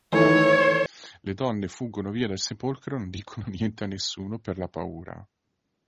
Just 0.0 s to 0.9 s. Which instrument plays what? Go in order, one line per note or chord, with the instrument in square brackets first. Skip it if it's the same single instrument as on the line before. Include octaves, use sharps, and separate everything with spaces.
[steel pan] D#3 E3 A3 [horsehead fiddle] C#5